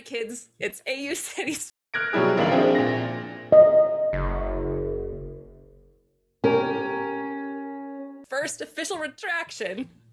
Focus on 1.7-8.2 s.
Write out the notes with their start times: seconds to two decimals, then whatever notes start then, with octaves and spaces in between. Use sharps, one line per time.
1.94 F6 F#6 G#6 A#6 D7
2.13 B2 F#3 G3 E4 G#4
2.37 A#1 D#2 A#3 E4 F5 F#7
2.52 F3 C4 D4 G#4 E5
2.75 A#2 A#6
3.52 D#5
4.13 F#1
6.44 C#4 G4 A#4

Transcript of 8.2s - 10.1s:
first official retraction.